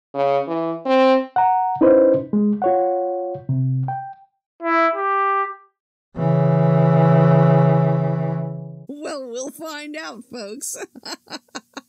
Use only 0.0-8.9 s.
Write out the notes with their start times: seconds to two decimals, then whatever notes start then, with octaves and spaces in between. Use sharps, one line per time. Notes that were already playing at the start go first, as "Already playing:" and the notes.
0.14 C#3
0.47 E3
0.86 C4
1.36 F#5 A#5
1.81 C#4 D#4 E4 B4 C5 D#5
2.33 G#3
2.62 F4 C#5 F#5
3.49 C3
3.88 G5
4.63 E4
4.95 G4
6.17 C#3 E3